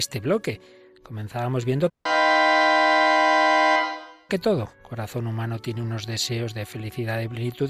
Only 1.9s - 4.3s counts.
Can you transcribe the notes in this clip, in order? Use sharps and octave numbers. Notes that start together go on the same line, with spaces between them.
D#4 B4 F5 G5 B5 C6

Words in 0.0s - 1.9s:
este bloque. Comenzábamos viendo